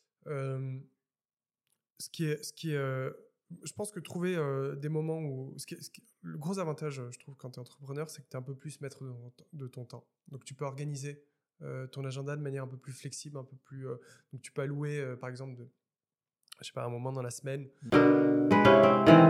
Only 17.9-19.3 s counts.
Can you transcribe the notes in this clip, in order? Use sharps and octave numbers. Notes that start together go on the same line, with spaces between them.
B2 D3 A#4
G#3 B4
C3 C#4 E4 F5
C4
D#3 E3 C4